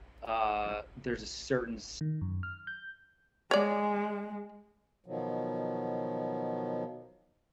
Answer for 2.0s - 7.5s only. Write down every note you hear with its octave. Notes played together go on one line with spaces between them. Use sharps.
D#3
F#2
F6
G6
G#3 C#5 D5
B2 D#3 F3 F#3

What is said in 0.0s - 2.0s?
Uh, there's a certain